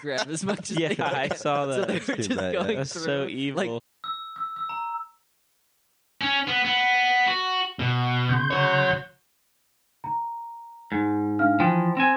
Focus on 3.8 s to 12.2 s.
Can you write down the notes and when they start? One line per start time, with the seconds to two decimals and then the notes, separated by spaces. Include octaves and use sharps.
4.04 E6
4.36 E6
4.56 E6
4.69 A#5
6.21 C#4
6.48 B3
6.65 B3
7.27 F#4
7.79 B2
8.29 C#3 C6 G6
8.51 F#4 C#5
10.04 A#5
10.92 G#2
11.39 D4 F5 F6
11.60 E3 F3 G5
11.97 C4 G#5